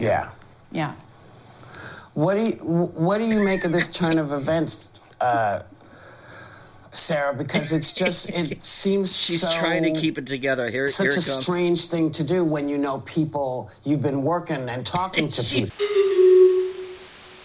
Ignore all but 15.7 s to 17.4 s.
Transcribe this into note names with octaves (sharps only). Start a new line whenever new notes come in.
G#4
G4
F#4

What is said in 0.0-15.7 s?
Yeah. Yeah. What do you What do you make of this turn of events? Uh, Sarah, because it's just it seems She's so trying to keep it together. Here, it is. such here a comes. strange thing to do when you know people you've been working and talking to She's